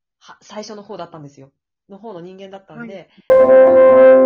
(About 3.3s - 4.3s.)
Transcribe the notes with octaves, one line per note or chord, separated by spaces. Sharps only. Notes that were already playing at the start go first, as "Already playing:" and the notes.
Already playing: G3 F4 C5
C3
G3 F4 C5
C3